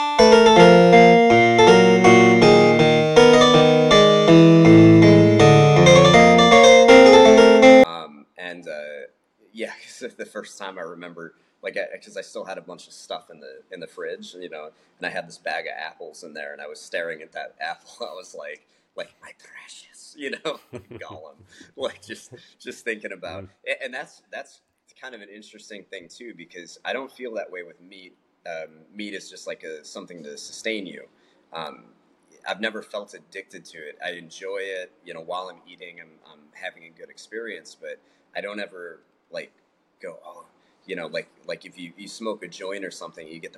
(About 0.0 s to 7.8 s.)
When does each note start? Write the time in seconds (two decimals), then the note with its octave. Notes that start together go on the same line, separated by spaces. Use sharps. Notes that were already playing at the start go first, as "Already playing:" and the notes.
Already playing: D4
0.19 A3 B4
0.32 A#4
0.46 A4
0.56 F3 A#4
0.93 A#3
1.30 A#2
1.59 A4
1.67 F#3 A#4
2.04 A#2 F#4
2.42 D#3 G#4
2.79 D#3
3.17 B3 A#4
3.33 D#5
3.41 D5
3.54 D#3
3.91 G#3 D5
4.28 E3
4.65 A2
5.02 G#3
5.40 D3 D#5
5.77 F2
5.86 C5
5.96 C#5
6.05 D5
6.14 A#3 D#5
6.39 D5
6.51 A#3 C#5
6.64 C5
6.89 C4 A#4
7.06 G#4
7.13 A4
7.25 A3
7.38 A#4
7.63 C4